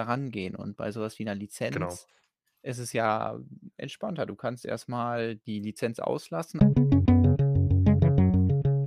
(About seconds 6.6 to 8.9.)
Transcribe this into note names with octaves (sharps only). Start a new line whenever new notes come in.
C#3 G#3
C#3 B3
F#2 C#4
F#2 B3
C#3
C#3
F#2
F#2
C#3 G#3
C#3 E3
F#2 F#3
F#2
C#3
C#3